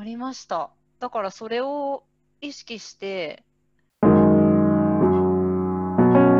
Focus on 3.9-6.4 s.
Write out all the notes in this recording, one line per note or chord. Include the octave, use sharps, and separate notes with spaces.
F#2 D#3 F#3 G#3
F#2 F#3
B2 F#3
C#4